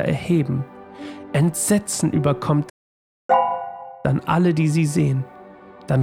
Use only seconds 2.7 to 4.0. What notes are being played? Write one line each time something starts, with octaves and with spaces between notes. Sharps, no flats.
C5 F5 G5 G#5 B5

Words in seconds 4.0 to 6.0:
dann alle, die sie sehen. Dann